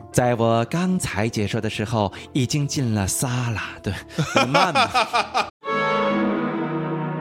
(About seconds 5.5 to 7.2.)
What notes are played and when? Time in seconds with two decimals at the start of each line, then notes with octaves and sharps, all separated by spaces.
5.66 D#3 G#3 B3 A4 C#5
6.13 E4
6.59 D#3 F#3 B3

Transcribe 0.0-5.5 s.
在我刚才解说的时候，已经进了仨了，对，很慢嘛，